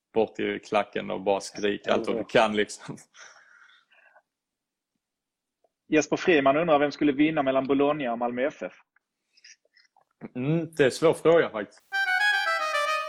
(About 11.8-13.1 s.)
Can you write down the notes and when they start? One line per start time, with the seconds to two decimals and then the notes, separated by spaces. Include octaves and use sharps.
11.93 G5
12.06 F#5
12.20 G#5
12.33 G5
12.46 E5
12.59 D#5
12.73 D5
12.87 D#5